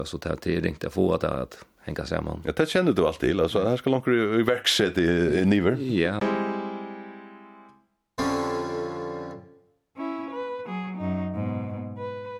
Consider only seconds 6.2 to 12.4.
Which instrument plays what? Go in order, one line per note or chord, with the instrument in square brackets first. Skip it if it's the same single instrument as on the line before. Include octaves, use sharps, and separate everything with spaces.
[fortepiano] G3 G#3 C4 E4
[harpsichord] F2 D3 F3 G3 C#4
[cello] C#4 E4
B4
F#3 G#4
F#2 D#4
G#2 B2
B4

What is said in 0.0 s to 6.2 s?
så det er ringt å få att at hänga samman. Ja, det känner du alltid till alltså här ska långt i verkset i, i niver. Ja,